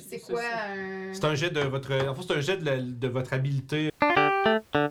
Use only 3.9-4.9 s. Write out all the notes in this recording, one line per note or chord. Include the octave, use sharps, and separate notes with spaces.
D4
F4
D3 G4
A3
D3